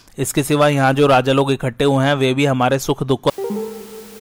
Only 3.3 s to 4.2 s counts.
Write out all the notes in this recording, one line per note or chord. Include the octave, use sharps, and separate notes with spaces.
G4
A#4
G#3
A4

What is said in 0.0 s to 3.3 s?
इसके सिवा यहाँ जो राजा लोग इकट्ठे हुए हैं, वे भी हमारे सुख दुख को